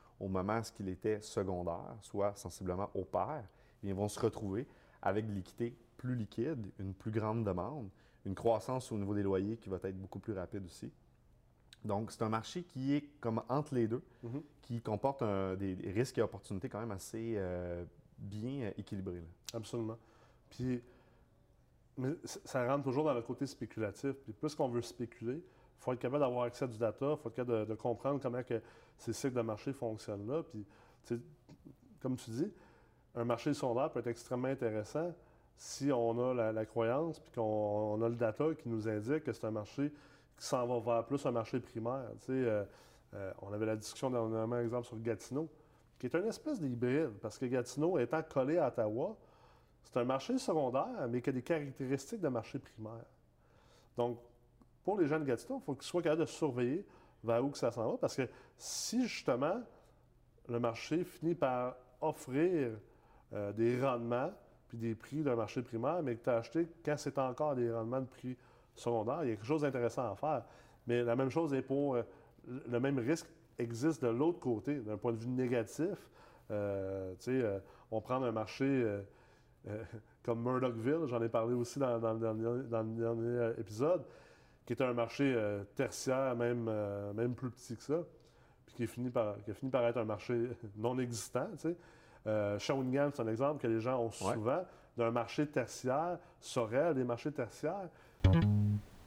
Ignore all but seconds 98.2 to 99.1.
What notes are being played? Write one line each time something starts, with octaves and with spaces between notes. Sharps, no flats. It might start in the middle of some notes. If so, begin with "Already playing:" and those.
F#2
E3
G#2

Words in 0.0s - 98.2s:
au moment où il était secondaire, soit sensiblement au pair, ils vont se retrouver avec de l'équité plus liquide, une plus grande demande, une croissance au niveau des loyers qui va être beaucoup plus rapide aussi. Donc, c'est un marché qui est comme entre les deux, Mhm. qui comporte un- des des risques et opportunités quand même assez euh, bien euh, équilibrés. là. Absolument. Puis, mais ça rentre toujours dans le côté spéculatif. Puis, plus qu'on veut spéculer, il faut être capable d'avoir accès à du data, il faut être capable de, de comprendre comment que ces cycles de marché fonctionnent là. Puis, comme tu dis, un marché secondaire peut être extrêmement intéressant si on a la, croyance, puis qu'on on a le data qui nous indique que c'est un marché qui s'en va vers plus un marché primaire. Euh, euh, on avait la discussion dernièrement, exemple, sur Gatineau. qui est une espèce d'hybride, parce que Gatineau étant collé à Ottawa, c'est un marché secondaire, mais qui a des caractéristiques de marché primaire. Donc, pour les gens de Gatineau, il faut qu'ils soient capables de surveiller vers où que ça s'en va, parce que si justement le marché finit par offrir euh, des rendements puis des prix d'un marché primaire, mais que tu as acheté quand c'est encore des rendements de prix secondaires, il y a quelque chose d'intéressant à faire. Mais la même chose est pour euh, le même risque existe de l'autre côté, d'un point de vue négatif. Euh, euh, on prend un marché euh, comme Murdochville, j'en ai parlé aussi dans, le dernier, épisode, qui est un marché tertiaire, même, même plus petit que ça, puis qui, fini par, a fini par être un marché non existant. Shawinigan, c'est un exemple que les gens ont souvent d'un marché tertiaire, Sorel, des marchés tertiaires.